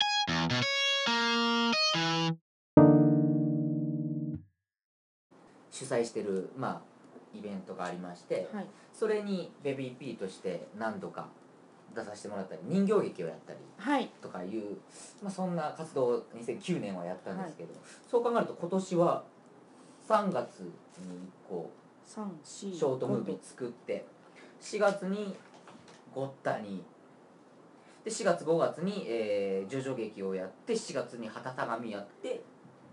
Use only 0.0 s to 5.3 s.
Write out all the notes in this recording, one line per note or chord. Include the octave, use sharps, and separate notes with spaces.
G#5
E2
B2
C#5
A#3
D#5
E3
D3 E3 A#3 D4 D#4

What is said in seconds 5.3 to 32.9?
主催してる、まあ、イベントがありまして、んはい。それにベビーピーとして何度か出させてもらったり人形劇をやったりはい。とかいう、まあ、そんな活動を2009年はやったんですけど、そう考えると今年は 3月に こ三四うショートムービー作って 4月に ゴッタに で4月5月に、えー、叙々劇をやって7月に旗たがみやって